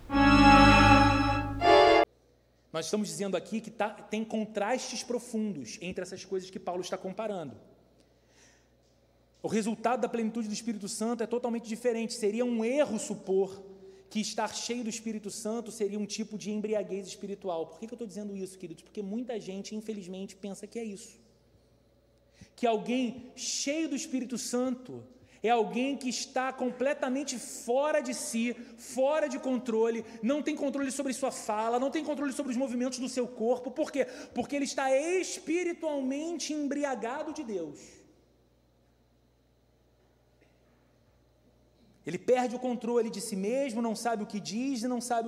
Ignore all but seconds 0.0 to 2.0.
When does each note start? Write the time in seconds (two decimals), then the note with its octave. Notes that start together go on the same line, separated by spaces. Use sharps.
0.13 G#1 C#4 D4 G#5 E6
1.63 E4 F#4 G#4 A4 D5 F5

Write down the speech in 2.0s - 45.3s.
Nós estamos dizendo aqui que tá, tem contrastes profundos entre essas coisas que Paulo está comparando. O resultado da plenitude do Espírito Santo é totalmente diferente. Seria um erro supor que estar cheio do Espírito Santo seria um tipo de embriaguez espiritual. Por que, que eu estou dizendo isso, queridos? Porque muita gente, infelizmente, pensa que é isso que alguém cheio do Espírito Santo é alguém que está completamente fora de si, fora de controle, não tem controle sobre sua fala, não tem controle sobre os movimentos do seu corpo. Por quê? Porque ele está espiritualmente embriagado de Deus. Ele perde o controle de si mesmo, não sabe o que diz e não sabe